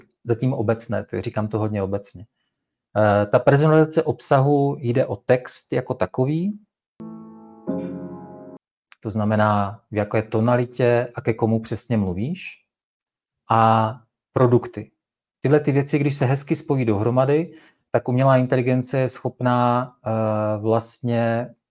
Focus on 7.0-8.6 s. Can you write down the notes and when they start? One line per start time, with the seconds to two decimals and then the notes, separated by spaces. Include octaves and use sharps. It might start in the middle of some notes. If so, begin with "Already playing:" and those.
Already playing: E3 A3
7.67 F#2 C#3 F3 G#3 C4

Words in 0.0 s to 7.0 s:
zatím obecné, to říkám to hodně obecně. Eh, ta personalizace obsahu jde o text jako takový,